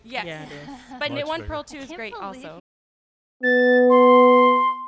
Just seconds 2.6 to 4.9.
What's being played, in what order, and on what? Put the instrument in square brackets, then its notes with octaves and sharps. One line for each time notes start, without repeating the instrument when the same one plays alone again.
[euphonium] B3 [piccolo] A6
[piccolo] C6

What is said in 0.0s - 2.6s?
yes. yeah, it is. But Much Knit One bigger. Purl Two is great also.